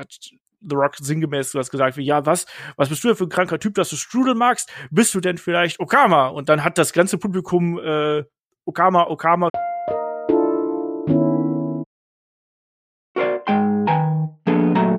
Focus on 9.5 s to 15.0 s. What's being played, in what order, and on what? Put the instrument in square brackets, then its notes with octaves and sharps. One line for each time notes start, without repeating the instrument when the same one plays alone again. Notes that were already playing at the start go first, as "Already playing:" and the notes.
[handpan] F5
A#4 D#5
D4 E4 F4 A4
D#3 B3 C#4 E4
[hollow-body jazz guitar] F#4 A#4 C5 D5
G#2 G#3 G5 C6
D#3 B4 G5 G#5 A#5
F3 A#3 B3 D4 G#4 A4
A#2 F#3 A3 A#5